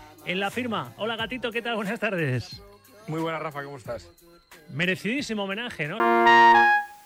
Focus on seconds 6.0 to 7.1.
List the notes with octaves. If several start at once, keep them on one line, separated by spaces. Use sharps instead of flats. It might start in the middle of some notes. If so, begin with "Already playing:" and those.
Already playing: A#3 F4
A#5
G#5